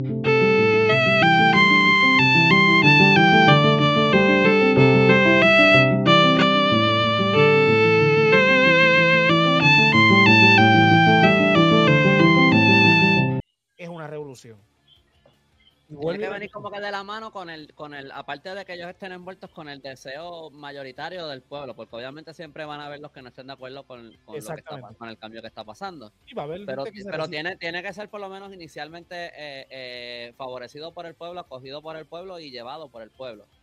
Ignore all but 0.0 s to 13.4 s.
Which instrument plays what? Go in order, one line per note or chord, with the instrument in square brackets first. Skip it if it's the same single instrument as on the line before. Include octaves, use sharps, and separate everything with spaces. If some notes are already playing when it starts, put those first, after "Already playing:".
Already playing: [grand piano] C3 D4
A3
[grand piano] C3 [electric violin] A4
[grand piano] G3
A2
A3
[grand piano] C3 [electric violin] E5
[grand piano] G3
[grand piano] E3 [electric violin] G5
[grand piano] A3
[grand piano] G3 [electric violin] C6
[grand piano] D4
G3
C4
[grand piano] C3 [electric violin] A5
[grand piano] E3
[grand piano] G3 [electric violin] C6
[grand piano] E4
[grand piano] D3 [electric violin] A5
[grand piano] G3
[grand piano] E3 [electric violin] G5
[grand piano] A3
[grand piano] D3 [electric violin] D5
[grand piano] A3
[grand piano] D3 [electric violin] D5
[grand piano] A3
[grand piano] G3 [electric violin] C5
[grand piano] D4
[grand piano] G3 [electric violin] A4
[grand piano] C4
[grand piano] C3 [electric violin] A4
[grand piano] G3
[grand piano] G3 [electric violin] C5
[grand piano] E4
[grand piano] G3 [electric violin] E5
[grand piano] D4
C3
G3
[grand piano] E3 [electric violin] D5
[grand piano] C4
[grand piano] G3 [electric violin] D5
[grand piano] D4
A2
A3
A2
G3
[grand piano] D3 [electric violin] A4
[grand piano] C4
A2
E3
D3
A3
[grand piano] G3 [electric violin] C5
[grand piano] C4
E3
A3
E3
A3
[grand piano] E3 [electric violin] D5
[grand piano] C4
[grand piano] D3 [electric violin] A5
[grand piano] A3
[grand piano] A2 [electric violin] C6
[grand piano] G3
[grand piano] A2 [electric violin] A5
[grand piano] G3
[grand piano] A2 [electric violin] G5
[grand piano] E3
E3
A3
[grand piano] G3 [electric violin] E5
[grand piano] D4
[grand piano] E3 [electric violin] D5
[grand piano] A3
[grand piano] D3 [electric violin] C5
[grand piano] G3
[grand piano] E3 [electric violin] C6
[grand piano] C4
[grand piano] A2 [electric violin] A5
[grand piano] G3
E3
G3
C3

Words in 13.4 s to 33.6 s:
es una revolución. Tiene que venir como que de la mano con el, con el, aparte de que ellos estén envueltos con el deseo mayoritario del pueblo, porque obviamente siempre van a haber los que no estén de acuerdo con, con, el cambio que está pasando. pero pero tiene, tiene que ser por lo menos inicialmente eh, eh, favorecido por el pueblo, acogido por el pueblo y llevado por el pueblo.